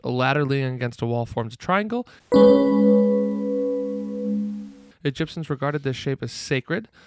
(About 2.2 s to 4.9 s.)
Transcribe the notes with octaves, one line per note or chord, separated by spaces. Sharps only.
G#3 C#4 B4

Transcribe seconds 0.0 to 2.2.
A ladder leaning against a wall forms a triangle.